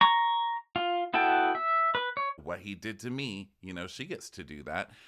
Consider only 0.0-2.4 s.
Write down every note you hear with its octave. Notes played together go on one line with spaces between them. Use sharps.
A#5 C#6
F4
B3 E4 F#4 A4 G5
E5
B4
C#5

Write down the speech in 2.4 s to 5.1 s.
What he did to me, you know, she gets to do that.